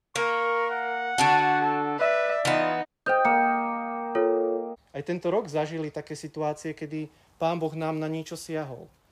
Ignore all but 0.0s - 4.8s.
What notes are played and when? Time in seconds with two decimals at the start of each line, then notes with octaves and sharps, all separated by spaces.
0.16 A#3 A#4 C#6
0.70 F#5
1.18 D3 D4 F#4 A5
1.60 A4
1.99 B4 D5 E5
2.45 E3 B3 D#4 F4
3.06 C5 D#5 G5 G6
3.25 A#3 C#7
4.15 F4 A4 C#5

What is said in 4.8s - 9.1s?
aj tento rok zažili také situácie, kedy Pán Boh nám na niečo siahol.